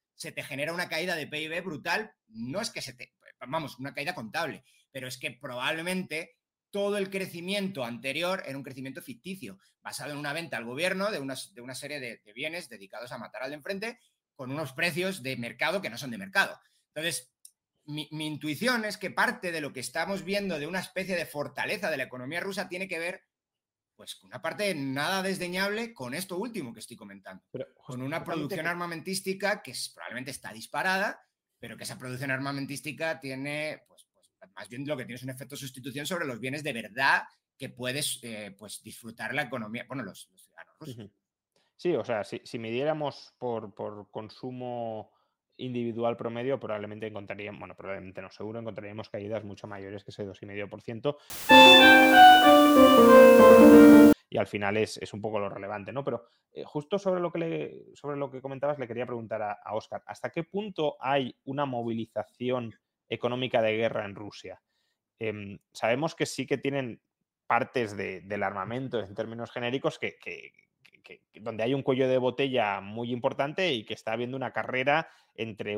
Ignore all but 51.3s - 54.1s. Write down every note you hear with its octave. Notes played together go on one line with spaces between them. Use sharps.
C4 A5
F#4
D#4 G5
F#5
D4 D5
C4 D5
C4
A#3
C5
A3 C5
A#3
D4
D4 A#4
A3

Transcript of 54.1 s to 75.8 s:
y al final es, es, un poco lo relevante, ¿no? Pero eh, justo sobre lo, que sobre lo que comentabas le quería preguntar a, a Oscar, ¿hasta qué punto hay una movilización económica de guerra en Rusia? Eh, sabemos que sí que tienen partes de, del armamento en términos genéricos que, que, donde hay un cuello de botella muy importante y que está habiendo una carrera entre